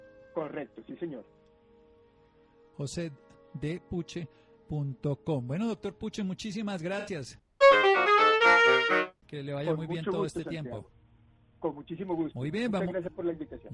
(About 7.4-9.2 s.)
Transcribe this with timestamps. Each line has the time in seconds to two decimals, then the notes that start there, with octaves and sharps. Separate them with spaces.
7.61 C#5
7.71 G#2 C5
7.83 G4
7.94 F3 A#3 D4 F#4
8.06 G#4
8.18 G#2 A4
8.41 F3 A#3 D4 A#4
8.66 C3
8.89 D#3 F#3